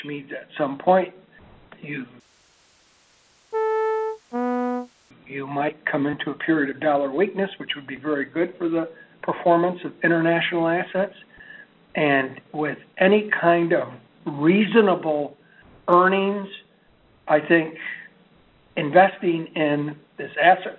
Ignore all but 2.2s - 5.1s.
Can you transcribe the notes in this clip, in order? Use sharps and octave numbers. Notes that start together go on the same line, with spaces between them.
A4
B3